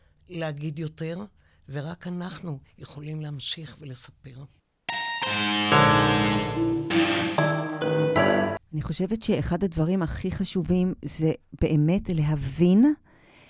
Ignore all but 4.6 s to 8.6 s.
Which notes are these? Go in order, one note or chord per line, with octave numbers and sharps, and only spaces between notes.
A#5
G#2 C5
A#1 D3 C#5
E4
G2 F3
D#3 E4 D5
A1 B4
G1 G2 E4 C#5 D5 B5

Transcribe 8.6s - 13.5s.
אני חושבת שאחד הדברים הכי חשובים זה באמת להבין